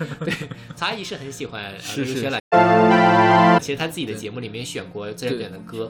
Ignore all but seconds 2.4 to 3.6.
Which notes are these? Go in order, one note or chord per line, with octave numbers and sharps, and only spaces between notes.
A2 F3 A3 F5 A5
G5 B5
C6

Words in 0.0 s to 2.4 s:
对，曹阿姨是很喜欢呃是是魏如萱了。